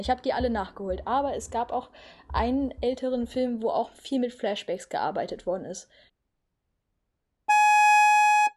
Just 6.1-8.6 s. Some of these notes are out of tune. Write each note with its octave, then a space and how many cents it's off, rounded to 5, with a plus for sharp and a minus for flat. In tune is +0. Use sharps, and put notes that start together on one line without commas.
G#5 +20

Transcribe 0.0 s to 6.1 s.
Ich habe die alle nachgeholt, aber es gab auch einen älteren Film, wo auch viel mit Flashbacks gearbeitet worden ist.